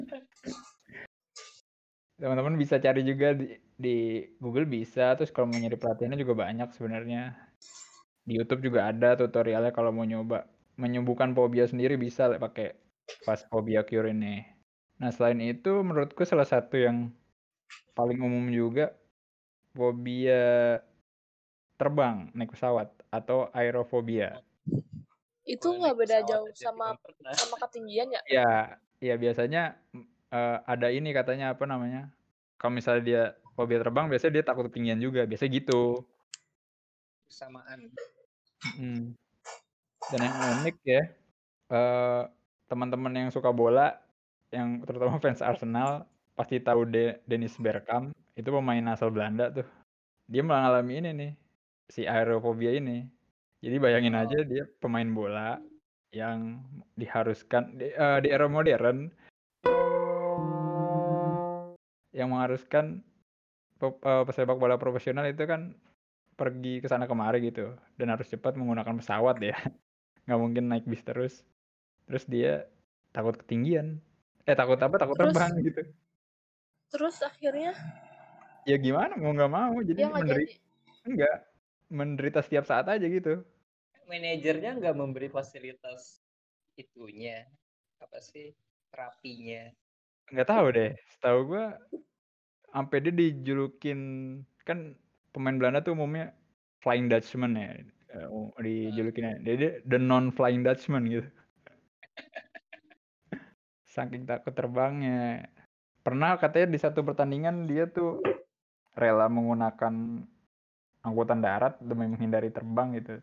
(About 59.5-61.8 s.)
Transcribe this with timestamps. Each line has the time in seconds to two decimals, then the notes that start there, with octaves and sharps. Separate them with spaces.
59.66 F3 B4 C5
60.37 D#3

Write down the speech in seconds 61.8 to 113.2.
yang mengharuskan pe- eh, pesepak bola profesional itu kan pergi ke sana kemari gitu dan harus cepat menggunakan pesawat ya nggak mungkin naik bis terus terus dia takut ketinggian eh takut apa takut Terus? terbang gitu Terus akhirnya ya gimana mau nggak mau jadi dia nggak menderita jadi. enggak menderita setiap saat aja gitu Manajernya nggak memberi fasilitas itunya. Apa sih? Terapinya. nggak tahu deh setahu gua sampai dia dijulukin kan pemain Belanda tuh umumnya Flying Dutchman ya eh, dijulukinnya dia, dia the non Flying Dutchman gitu saking takut terbangnya pernah katanya di satu pertandingan dia tuh rela menggunakan angkutan darat demi menghindari terbang gitu.